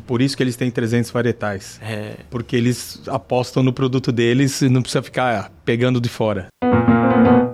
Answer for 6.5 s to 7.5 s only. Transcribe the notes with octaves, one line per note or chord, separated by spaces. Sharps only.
B3
A#2 A#3
A#2 A#3
C4
B3
A#3
B2 B3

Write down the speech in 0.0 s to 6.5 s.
Por isso que eles têm 300 varietais. É... Porque eles apostam no produto deles e não precisa ficar pegando de fora.